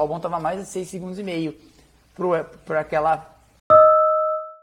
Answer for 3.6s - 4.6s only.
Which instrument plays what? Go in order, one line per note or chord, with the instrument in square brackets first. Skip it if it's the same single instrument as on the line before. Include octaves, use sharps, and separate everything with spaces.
[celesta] D#5 D#6 E6